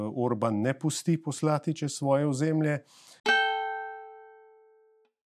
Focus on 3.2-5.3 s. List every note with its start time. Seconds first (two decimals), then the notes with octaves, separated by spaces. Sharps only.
3.26 A4 G5